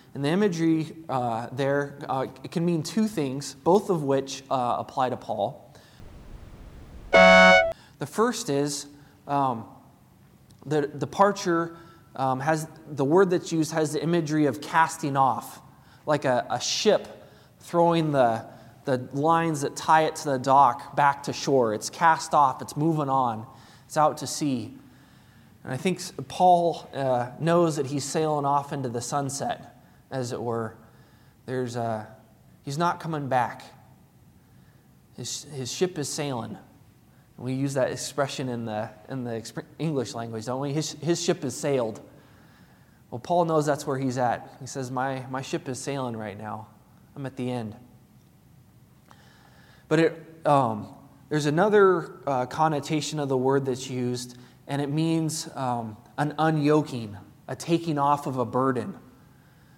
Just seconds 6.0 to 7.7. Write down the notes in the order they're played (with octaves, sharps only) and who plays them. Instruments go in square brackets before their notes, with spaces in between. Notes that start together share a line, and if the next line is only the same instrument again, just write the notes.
[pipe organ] F#3 [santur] E5 [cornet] F#5